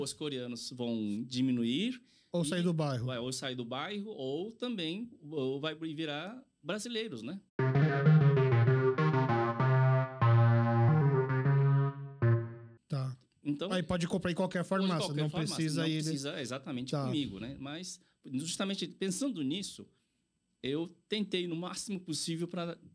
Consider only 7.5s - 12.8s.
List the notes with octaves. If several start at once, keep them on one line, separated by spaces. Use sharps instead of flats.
C3
C#3
D#3
C#3
D#3
C#3
C3
A#2
C3
D#3
C3
A#2
C3
A#2
D#3
C#3
C3
C3
C#3
A#2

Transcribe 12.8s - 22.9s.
Tá. Então, Aí pode comprar em qualquer farmácia, qualquer não farmácia, precisa não ir. precisa exatamente Tá. comigo, né? Mas justamente pensando nisso, eu tentei no máximo possível para